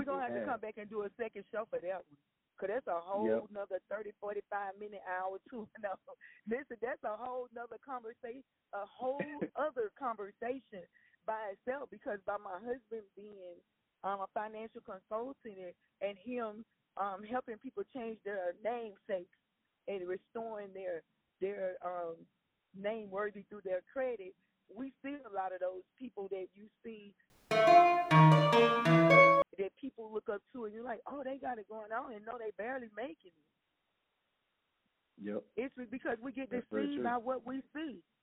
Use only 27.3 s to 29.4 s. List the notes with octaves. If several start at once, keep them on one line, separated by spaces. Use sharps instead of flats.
A3
F4
D#3
D5
A#3
E3
C#5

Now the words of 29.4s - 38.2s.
that people look up to, and you're like, oh, they got it going on, and no, they barely making it. Yep. It's because we get That's deceived by what we see.